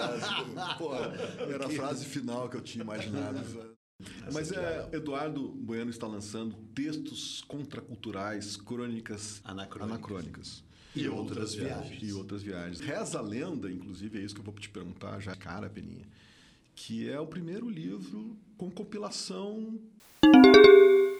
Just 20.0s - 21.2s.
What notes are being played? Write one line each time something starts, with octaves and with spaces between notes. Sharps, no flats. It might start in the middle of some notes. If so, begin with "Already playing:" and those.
D#4
C4
G4
G#4
G4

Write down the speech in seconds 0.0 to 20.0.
Pô, era a frase final que eu tinha imaginado. Mas é, Eduardo Bueno está lançando textos contraculturais, crônicas Anacrônicas. anacrônicas. E outras viagens. E outras viagens. Reza a lenda, inclusive, é isso que eu vou te perguntar já, cara, Peninha, que é o primeiro livro com compilação